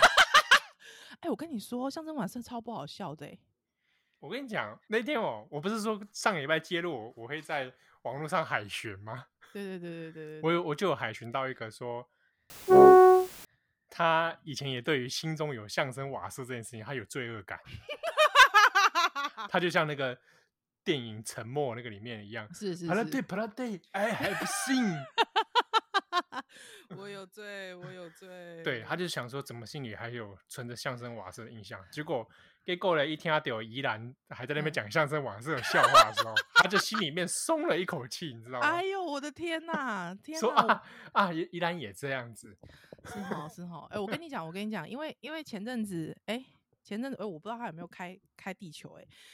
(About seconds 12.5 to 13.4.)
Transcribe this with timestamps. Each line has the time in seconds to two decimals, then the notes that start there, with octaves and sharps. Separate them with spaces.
12.69 C#2 C#3 G#3 F#4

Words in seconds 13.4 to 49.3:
他以前也对于心中有相声瓦斯这件事情，他有罪恶感。他就像那个 电影《沉默》那个里面一样，是是是，帕拉蒂帕拉蒂，I have seen 我有罪，我有罪。对，他就想说，怎么心里还有存着相声瓦舍的印象？结果给过来一天，他有宜兰还在那边讲相声瓦舍的笑话的时候，他就心里面松了一口气，你知道吗？哎呦，我的天哪！天哪！说啊啊，宜宜兰也这样子，是哈是哈。哎、欸，我跟你讲，我跟你讲，因为因为前阵子，哎、欸。前阵子，哎、欸，我不知道他有没有开开地球、欸，哎，